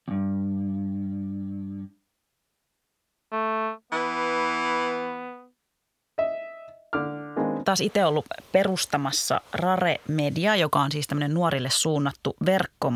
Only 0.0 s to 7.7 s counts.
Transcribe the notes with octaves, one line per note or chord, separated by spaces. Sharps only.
E2 G2
A3
E3 B3
D#5 E5
D3 D6 F6
D#3 G#3 B3 C4 D4 F4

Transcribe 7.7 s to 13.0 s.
taas itse ollut perustamassa Rare Media, joka on siis tämmöinen nuorille suunnattu